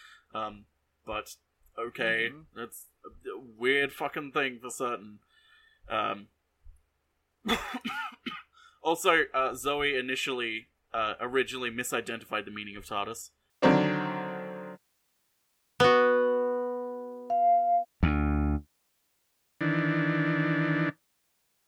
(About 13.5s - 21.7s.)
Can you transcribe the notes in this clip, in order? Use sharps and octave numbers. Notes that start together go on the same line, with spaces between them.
D3 D#3 F#3 C4 D4
B3 F#4
F5
D2
D#3 E3 D4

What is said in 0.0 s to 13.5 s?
Um, but okay, Mhm. that's a weird fucking thing for certain. Um, also, uh, Zoe initially, uh, originally misidentified the meaning of TARDIS